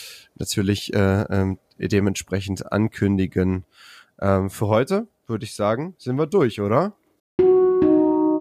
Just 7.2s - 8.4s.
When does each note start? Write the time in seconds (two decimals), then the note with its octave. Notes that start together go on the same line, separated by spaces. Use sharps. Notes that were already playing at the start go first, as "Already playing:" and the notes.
7.39 F#4
7.82 D#4